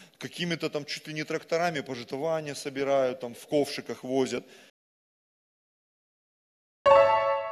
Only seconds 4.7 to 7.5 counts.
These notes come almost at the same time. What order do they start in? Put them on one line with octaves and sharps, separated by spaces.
C#5 A5 E5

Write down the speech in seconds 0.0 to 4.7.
какими-то там чуть ли не тракторами пожитования собирают, там в ковшиках возят.